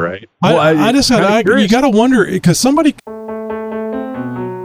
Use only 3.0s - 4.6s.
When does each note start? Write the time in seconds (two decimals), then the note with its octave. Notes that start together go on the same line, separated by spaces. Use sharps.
3.07 A3
3.28 A3
3.50 A3
3.71 A3
3.93 C4
4.14 B2
4.36 F#3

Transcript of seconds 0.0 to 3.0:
Right. I, Well, I, just kinda I, you got to wonder because somebody.